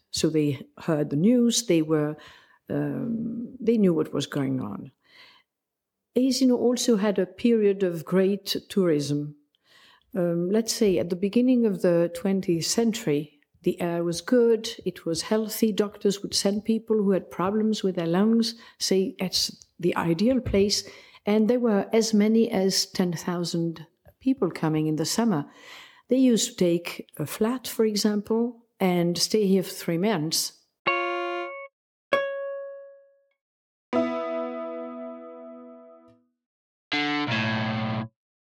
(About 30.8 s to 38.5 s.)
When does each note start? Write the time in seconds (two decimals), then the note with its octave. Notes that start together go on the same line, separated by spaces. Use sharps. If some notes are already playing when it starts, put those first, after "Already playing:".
30.87 F4 C#5
32.13 C#5
33.93 B3 E4
36.93 D3
37.28 B1 A2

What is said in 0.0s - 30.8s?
So they heard the news. They were, um, they knew what was going on. Asino also had a period of great tourism. Um, let's say at the beginning of the 20th century, the air was good, it was healthy. Doctors would send people who had problems with their lungs, say it's the ideal place. And there were as many as 10,000 people coming in the summer. They used to take a flat, for example, and stay here for three months.